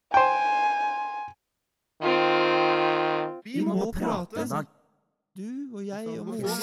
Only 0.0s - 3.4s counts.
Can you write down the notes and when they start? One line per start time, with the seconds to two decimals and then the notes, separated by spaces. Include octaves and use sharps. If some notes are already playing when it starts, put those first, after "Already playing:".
0.14 C5 G5 G#5
2.02 D#3 C4 F4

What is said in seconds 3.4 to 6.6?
Vi må prate. En. Du og jeg og Må moren.